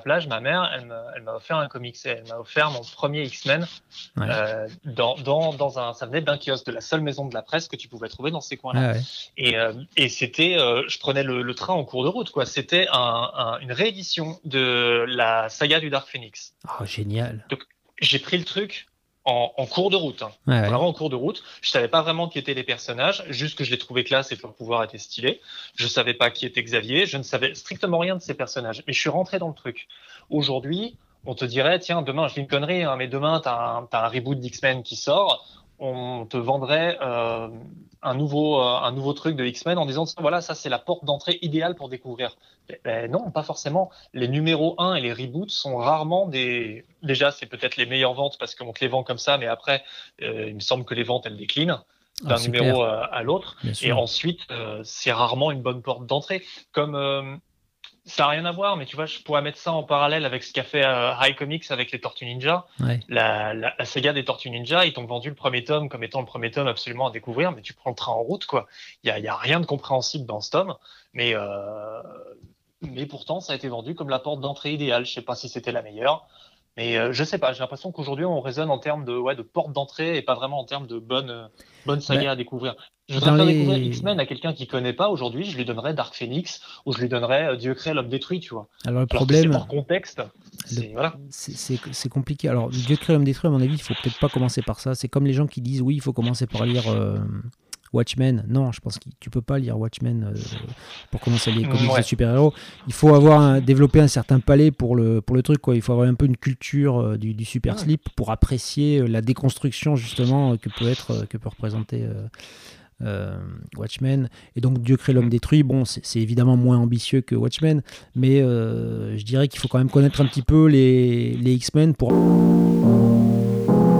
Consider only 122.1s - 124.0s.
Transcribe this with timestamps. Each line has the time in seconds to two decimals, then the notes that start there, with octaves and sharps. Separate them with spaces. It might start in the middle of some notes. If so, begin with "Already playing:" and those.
Already playing: F3 A#3 D4 G4
122.83 A#2 G3 A#3
123.68 C3 F3 G#3 B3